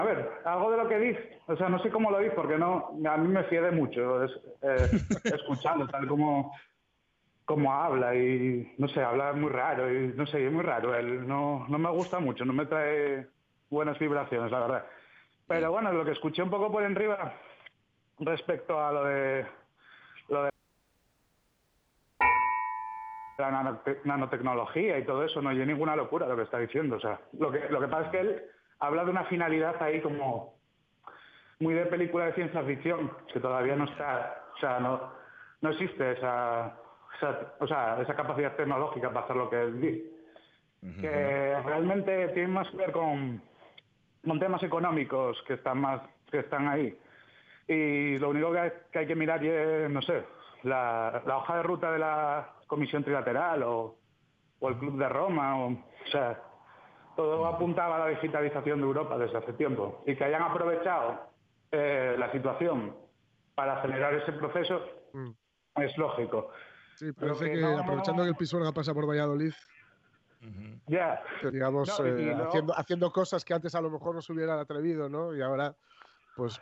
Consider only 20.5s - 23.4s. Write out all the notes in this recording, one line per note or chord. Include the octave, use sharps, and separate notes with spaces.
A5 B5 A#6 C#7 D7 E7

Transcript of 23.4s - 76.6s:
la nanote- nanotecnología y todo eso, no hay ninguna locura lo que está diciendo. O sea, lo que, lo que pasa es que él habla de una finalidad ahí como muy de película de ciencia ficción, que todavía no está, o sea, no, no existe esa, esa- o sea, esa capacidad tecnológica para hacer lo que él dice. Que realmente tiene más que ver con, con temas económicos que están más, que están ahí. Y lo único que hay que, hay que mirar es, no sé, la, la hoja de ruta de la Comisión Trilateral o, o el Club de Roma, o, o sea, todo apuntaba a la digitalización de Europa desde hace tiempo. Y que hayan aprovechado eh, la situación para acelerar ese proceso es lógico. Sí, parece que que no- aprovechando que el Pisuerga pasa por Valladolid. Ya. digamos, No, eh, luego- haciendo, haciendo cosas que antes a lo mejor no se hubieran atrevido, ¿no? Y ahora, pues,